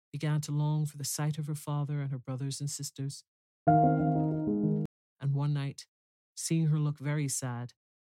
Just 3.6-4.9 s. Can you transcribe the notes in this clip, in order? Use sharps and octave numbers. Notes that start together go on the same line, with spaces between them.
D#3 F5
C4
D#3
D#4
D#4
G#3
D#3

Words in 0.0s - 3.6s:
began to long for the sight of her father and her brothers and sisters,